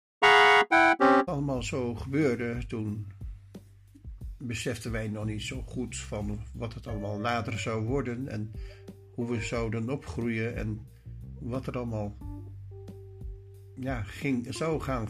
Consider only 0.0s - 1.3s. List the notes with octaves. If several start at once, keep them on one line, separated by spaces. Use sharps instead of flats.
G#4 F5 F#5 A#5 B5 C#6
E4 F#5 G5
C4 C#4 G4